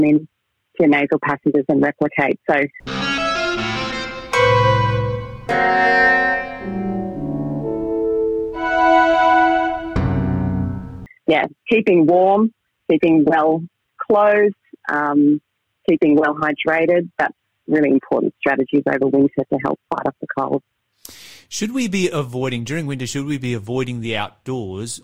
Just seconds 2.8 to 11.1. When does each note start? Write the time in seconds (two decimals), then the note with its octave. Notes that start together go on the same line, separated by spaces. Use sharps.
2.88 C2
3.01 C#4
3.18 E5
3.36 F4
3.58 A2
3.76 C4
3.93 C5
4.33 C2 A2 B4 C5 C#6
5.49 F#3 A#3 C4
6.60 A2 F#3 G3
7.13 D2 C#4
7.62 E4 A4
8.56 E4 F#5
9.96 B1 F#2 C3